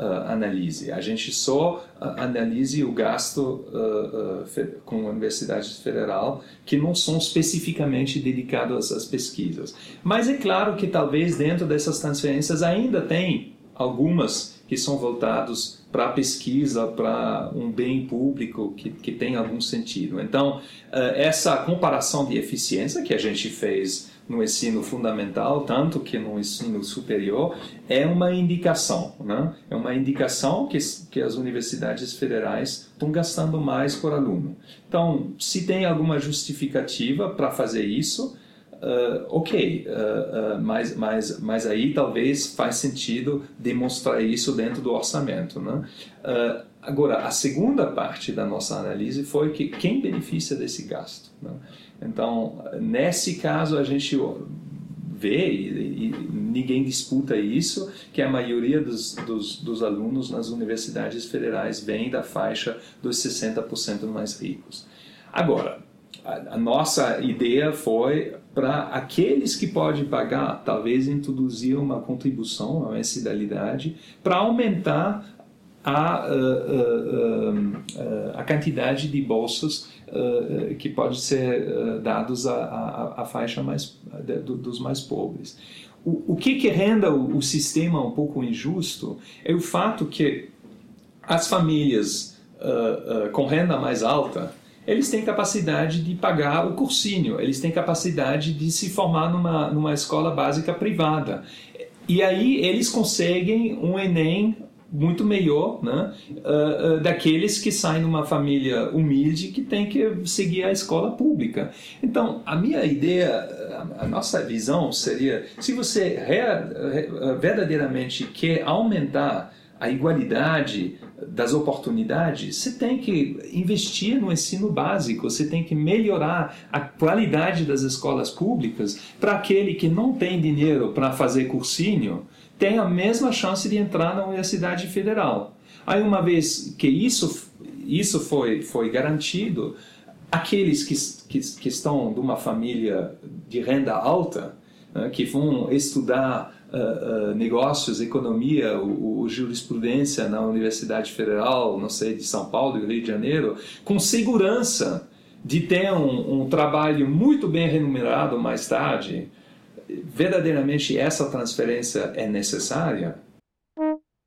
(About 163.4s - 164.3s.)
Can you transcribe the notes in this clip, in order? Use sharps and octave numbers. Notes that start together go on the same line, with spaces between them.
D#4